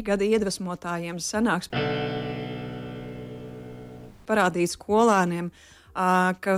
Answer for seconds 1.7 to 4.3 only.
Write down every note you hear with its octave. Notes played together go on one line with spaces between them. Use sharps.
B1 D3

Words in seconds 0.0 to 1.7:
gada iedvesmotājiem sanāks